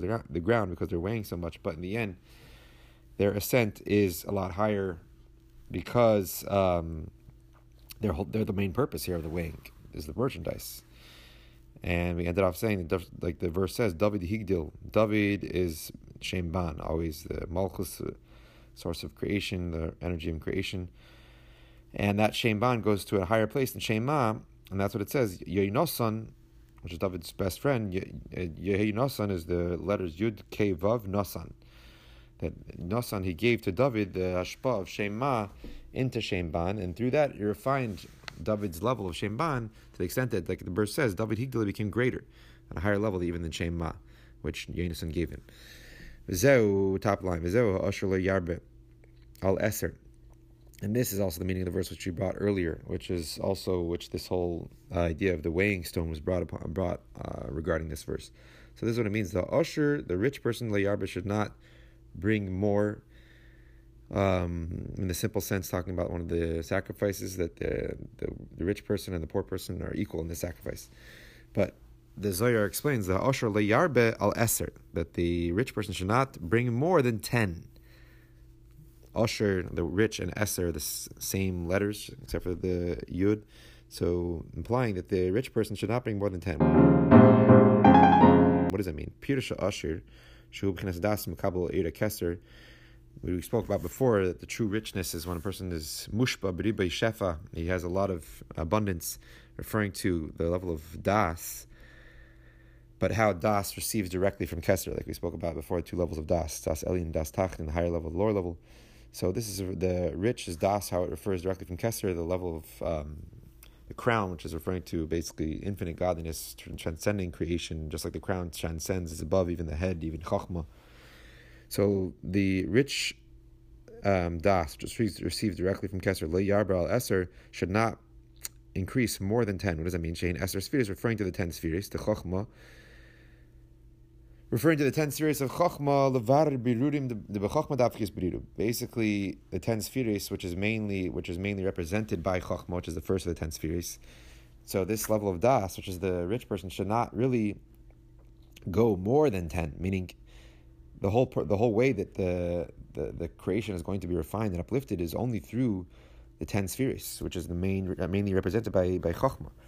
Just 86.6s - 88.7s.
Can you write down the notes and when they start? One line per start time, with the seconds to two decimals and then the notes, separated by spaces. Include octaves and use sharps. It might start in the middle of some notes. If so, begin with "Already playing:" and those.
Already playing: D#2 C#3 F3 C5
86.74 D#2 C#3 F3
87.11 A#1 G#2 G3 C4
87.48 A#1 G#2 G3 C4
87.84 F2 C#3 G#3 C4 G5
87.94 G#5
88.03 G5
88.12 G#5
88.21 F2 C#3 G#3 C4 A#5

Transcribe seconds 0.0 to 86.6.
the, the ground because they're weighing so much. But in the end, their ascent is a lot higher because um, they're they're the main purpose here of the weighing is the merchandise. And we ended off saying, like the verse says, David Higdil. David is Shem Ban, always the Malchus, the source of creation, the energy of creation. And that Shem Ban goes to a higher place than Shem Ma, and that's what it says. Yehi which is David's best friend, uh, Yehi Nosan is the letters Yud K Vav Nosan. That Nosan he gave to David the hashpa of Shem Ma into Shem Ban, and through that you refined David's level of Shem Ban to the extent that, like the verse says, David Higdala became greater at a higher level even than Shem Ma, which Yonason gave him. Zeu, top line, Zeu Asher Yarbe al Eser. And this is also the meaning of the verse which we brought earlier, which is also which this whole uh, idea of the weighing stone was brought upon brought uh, regarding this verse. So this is what it means: the usher, the rich person, layarba, should not bring more um, in the simple sense, talking about one of the sacrifices that the, the, the rich person and the poor person are equal in the sacrifice. But the Zohar explains the Osher leyarbe al eser that the rich person should not bring more than ten. Osher, the rich, and Eser, are the same letters except for the Yud, so implying that the rich person should not bring more than ten.